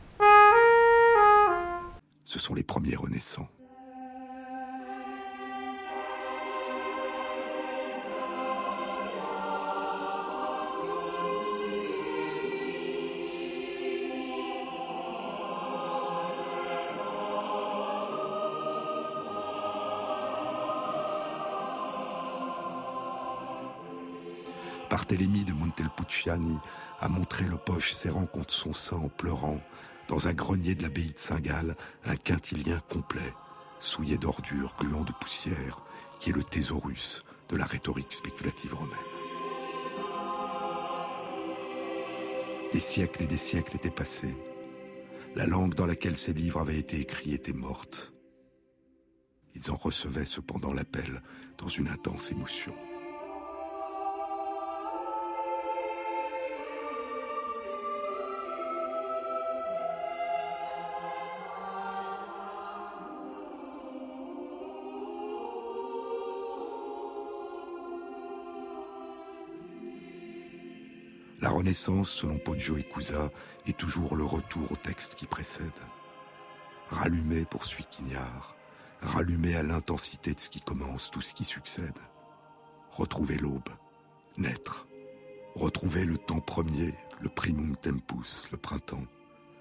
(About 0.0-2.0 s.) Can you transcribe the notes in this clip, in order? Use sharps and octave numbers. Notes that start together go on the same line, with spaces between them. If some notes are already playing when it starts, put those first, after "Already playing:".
G#4
A#4
G#4
F4